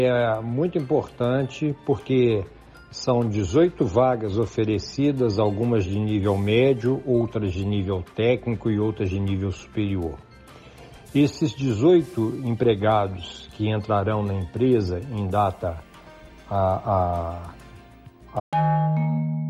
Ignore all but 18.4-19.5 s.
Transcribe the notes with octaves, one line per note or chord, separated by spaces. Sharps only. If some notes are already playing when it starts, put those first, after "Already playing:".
D#3 G#5
A#3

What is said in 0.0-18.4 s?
é muito importante porque são 18 vagas oferecidas, algumas de nível médio, outras de nível técnico e outras de nível superior. Esses 18 empregados que entrarão na empresa em data a, a,